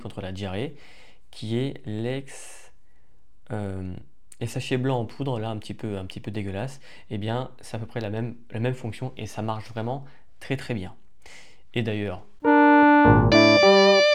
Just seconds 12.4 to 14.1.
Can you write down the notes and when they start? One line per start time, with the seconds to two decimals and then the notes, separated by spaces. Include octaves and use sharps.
12.45 D4 A#4
13.05 G#1 A#2
13.32 A2 D4 E4 D5
13.63 G3 G4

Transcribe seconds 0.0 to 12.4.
contre la diarrhée, qui est l'ex... Euh, les sachets en poudre, là un petit peu, un petit peu dégueulasse, eh bien c'est à peu près la même, la même fonction et ça marche vraiment très très bien. Et d'ailleurs,